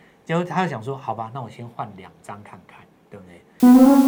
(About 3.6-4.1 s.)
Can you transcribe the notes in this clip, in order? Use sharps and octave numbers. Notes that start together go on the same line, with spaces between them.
B3
C4
C#4